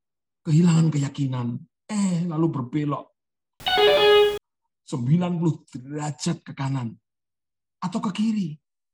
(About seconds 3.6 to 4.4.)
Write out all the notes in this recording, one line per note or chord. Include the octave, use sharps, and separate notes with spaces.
F#5
G#4
D5
G#4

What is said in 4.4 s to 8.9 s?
90 derajat ke kanan atau ke kiri.